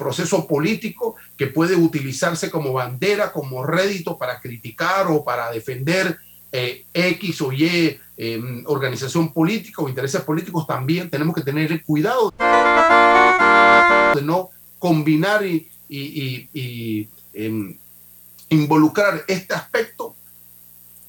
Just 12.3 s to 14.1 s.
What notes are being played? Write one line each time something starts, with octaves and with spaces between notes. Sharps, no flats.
A#3 D4 F4 C5 C6
B4 B5
F4 F5
E4 E5
A#3 D4 F4 F5
F#4 F#5
G3 A#3 D4 F4 F5
G3 A#3 D4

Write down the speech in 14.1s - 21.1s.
de no combinar y, em, involucrar este aspecto